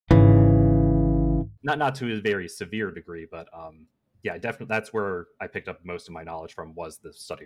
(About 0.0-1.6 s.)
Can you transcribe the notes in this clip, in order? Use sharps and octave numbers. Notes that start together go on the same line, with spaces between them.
G#1 C#3 E3